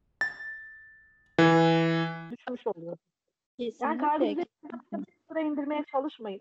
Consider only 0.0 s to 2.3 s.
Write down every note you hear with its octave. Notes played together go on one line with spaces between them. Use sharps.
A6
E3